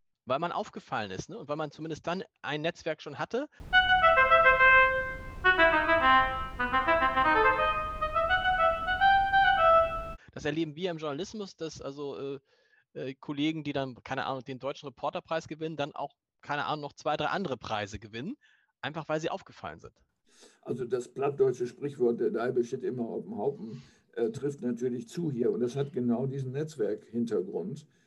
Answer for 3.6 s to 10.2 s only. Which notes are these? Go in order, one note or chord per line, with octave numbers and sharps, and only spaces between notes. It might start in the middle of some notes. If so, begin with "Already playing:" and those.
F#5
F#5
E5
C5
E5
C5
C5
F#4
E4
D#4
E4
C4
B3
C4
E4
C4
C4
D#4
A4
C5
D#5
D#5
E5
F#5
F#5
E5
F#5
G5
G5
F#5
E5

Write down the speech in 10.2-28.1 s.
Das erleben wir im Journalismus, dass also äh, äh, Kollegen, die dann, keine Ahnung, den deutschen Reporterpreis gewinnen, dann auch, keine Ahnung, noch zwei, drei andere Preise gewinnen, einfach weil sie aufgefallen sind. Also das plattdeutsche Sprichwort, der Deibel steht immer auf dem Haufen, äh, trifft natürlich zu hier und das hat genau diesen Netzwerkhintergrund.